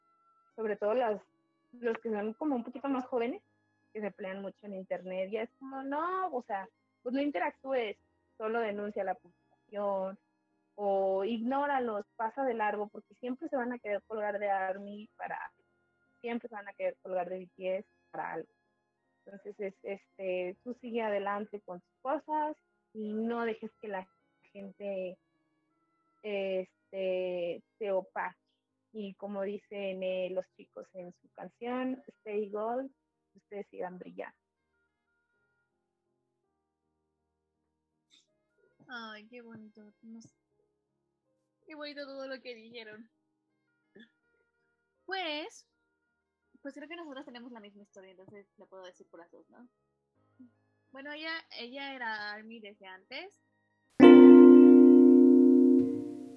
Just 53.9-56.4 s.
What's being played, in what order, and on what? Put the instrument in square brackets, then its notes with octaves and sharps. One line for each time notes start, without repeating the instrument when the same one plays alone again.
[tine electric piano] C4 D4 F4 A#4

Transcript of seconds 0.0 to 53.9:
sobre todo las los que son como un poquito más jóvenes, que se pelean mucho en internet, ya es como, no, o sea, pues no interactúes, solo denuncia la publicación o ignóralos, pasa de largo, porque siempre se van a querer colgar de ARMY para siempre se van a querer colgar de BTS para algo. Entonces, es, este, tú sigue adelante con tus cosas y no dejes que la gente este, te opaque y como dicen eh, los chicos en su canción, Stay Gold, ustedes sigan brillando. Ay, qué bonito. Qué bonito todo lo que dijeron. Pues, pues creo que nosotros tenemos la misma historia, entonces la puedo decir por las dos, ¿no? Bueno, ella, ella era Army desde antes,